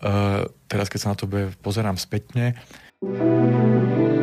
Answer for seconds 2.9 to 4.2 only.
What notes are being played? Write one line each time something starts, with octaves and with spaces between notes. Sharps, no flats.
B2 G3 B3
E4 G4
A2
A3
G4
D3 G3 D4
E4 A4